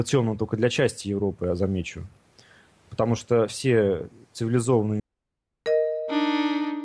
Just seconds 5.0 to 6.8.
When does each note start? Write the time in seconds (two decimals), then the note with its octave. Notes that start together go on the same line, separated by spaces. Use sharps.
5.66 A#4 D#5
6.10 D4 D#4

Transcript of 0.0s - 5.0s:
темным только для части Европы, я замечу. потому что все цивилизованные